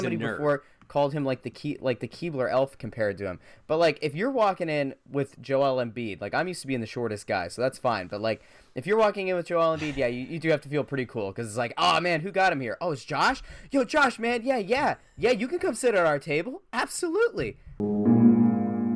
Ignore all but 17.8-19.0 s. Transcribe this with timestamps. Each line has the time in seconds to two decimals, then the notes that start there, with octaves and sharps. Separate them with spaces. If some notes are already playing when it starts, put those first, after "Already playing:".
Already playing: G#2 G#3 D#4 G#4
18.05 A#2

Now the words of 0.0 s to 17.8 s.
somebody nerd. before called him like the key, like the Keebler elf compared to him. But like, if you're walking in with Joel Embiid, like I'm used to being the shortest guy, so that's fine. But like, if you're walking in with Joel Embiid, yeah, you, you do have to feel pretty cool because it's like, oh man, who got him here? Oh, it's Josh. Yo, Josh, man, yeah, yeah, yeah. You can come sit at our table. Absolutely.